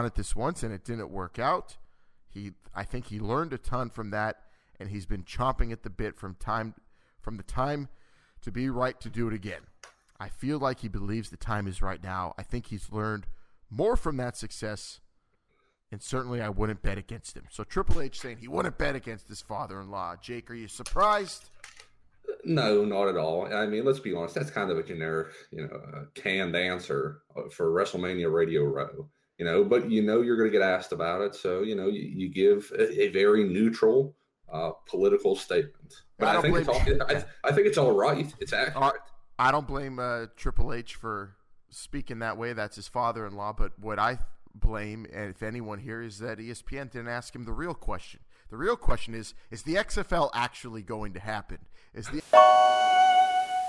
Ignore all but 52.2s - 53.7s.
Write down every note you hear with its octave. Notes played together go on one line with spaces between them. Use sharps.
D#5 F#5 A#5 C#6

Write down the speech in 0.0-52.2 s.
at this once and it didn't work out. He, I think he learned a ton from that, and he's been chomping at the bit from time, from the time to be right to do it again. I feel like he believes the time is right now. I think he's learned more from that success, and certainly I wouldn't bet against him. So Triple H saying he wouldn't bet against his father-in-law. Jake, are you surprised? No, not at all. I mean, let's be honest. That's kind of a generic, you know, uh, canned answer uh, for WrestleMania Radio Row. You know, but you know you're going to get asked about it, so you know you, you give a, a, very neutral uh, political statement. But I, I think it's all. I, I, think it's all right. It's accurate. I don't blame uh, Triple H for speaking that way. That's his father-in-law. But what I blame, and if anyone here, is that ESPN didn't ask him the real question. The real question is: Is the XFL actually going to happen? Is the